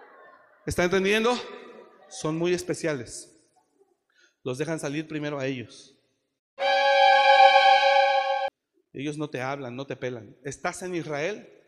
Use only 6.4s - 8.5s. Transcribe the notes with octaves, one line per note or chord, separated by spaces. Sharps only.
C#5 G5 G#5